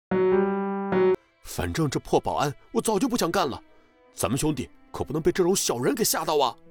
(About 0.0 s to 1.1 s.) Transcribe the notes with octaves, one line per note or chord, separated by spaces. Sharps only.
F#3
G3
F#3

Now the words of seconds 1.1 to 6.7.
反正这破保安，我早就不想干了。咱们兄弟可不能被这种小人给吓到啊！